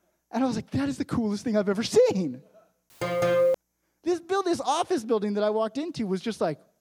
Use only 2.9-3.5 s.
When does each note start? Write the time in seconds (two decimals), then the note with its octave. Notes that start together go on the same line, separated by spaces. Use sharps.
3.01 F3
3.22 F3